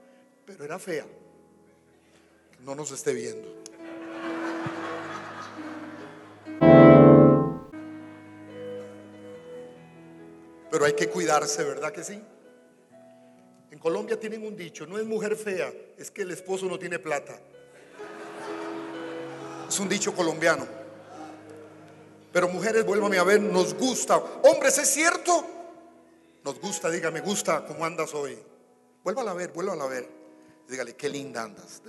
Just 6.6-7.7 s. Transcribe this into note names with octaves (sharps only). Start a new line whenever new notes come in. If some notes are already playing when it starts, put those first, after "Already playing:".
Already playing: E2 D3 A3 C4 E4